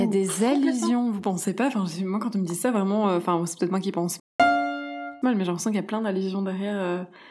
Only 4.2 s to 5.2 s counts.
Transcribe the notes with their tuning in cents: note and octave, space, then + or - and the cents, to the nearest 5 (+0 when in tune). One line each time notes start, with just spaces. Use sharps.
D4 -40 F5 +0